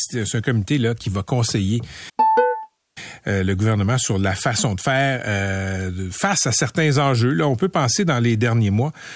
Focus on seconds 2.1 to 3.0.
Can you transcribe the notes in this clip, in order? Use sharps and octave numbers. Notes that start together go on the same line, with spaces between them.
A5
B4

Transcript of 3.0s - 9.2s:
euh, le gouvernement sur la façon de faire euh, face à certains enjeux. Là, on peut penser dans les derniers mois